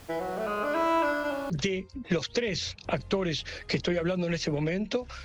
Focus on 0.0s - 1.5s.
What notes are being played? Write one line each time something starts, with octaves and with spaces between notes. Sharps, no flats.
E3
F#3
A3
G#3
D4
E4
D4
D4
C#4